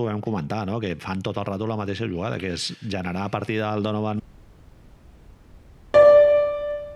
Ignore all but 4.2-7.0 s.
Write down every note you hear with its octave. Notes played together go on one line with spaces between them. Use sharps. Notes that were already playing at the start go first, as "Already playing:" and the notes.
D5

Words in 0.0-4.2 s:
ho vam comentar, no? que fan tot el rato la mateixa jugada, que és generar a partir del Donovan